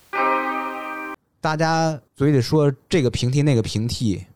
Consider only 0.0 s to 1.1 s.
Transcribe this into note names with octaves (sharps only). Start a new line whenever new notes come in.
C4 D#4 G4